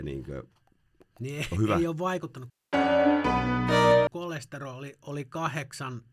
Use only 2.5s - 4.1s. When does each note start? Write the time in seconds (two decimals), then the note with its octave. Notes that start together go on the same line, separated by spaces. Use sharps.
2.73 F2 C#4 D4 F#5
3.24 B1 B3 B4
3.68 D#4 A#4 D5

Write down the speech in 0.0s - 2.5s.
niin niin on hyvä. ei ole vaikuttanut.